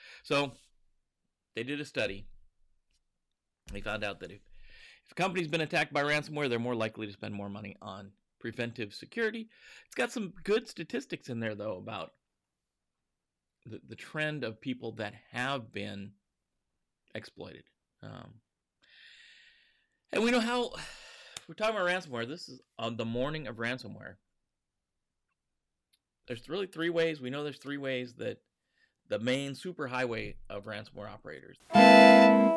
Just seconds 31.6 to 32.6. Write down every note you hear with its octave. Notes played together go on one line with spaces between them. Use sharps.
G#3 A#3 C4 E4 B4 F5 A5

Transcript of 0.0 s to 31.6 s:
So they did a study. They found out that if, if a company's been attacked by ransomware, they're more likely to spend more money on preventive security. It's got some good statistics in there, though, about the, the trend of people that have been exploited. Um, and we know how we're talking about ransomware. This is on the morning of ransomware. There's really three ways. We know there's three ways that the main superhighway of ransomware operators.